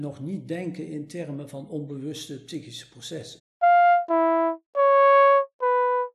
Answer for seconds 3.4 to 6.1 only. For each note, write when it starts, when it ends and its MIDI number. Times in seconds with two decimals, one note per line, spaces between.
3.62 4.01 77
4.10 4.53 64
4.77 5.40 73
5.62 6.04 71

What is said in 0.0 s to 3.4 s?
nog niet denken in termen van onbewuste psychische processen.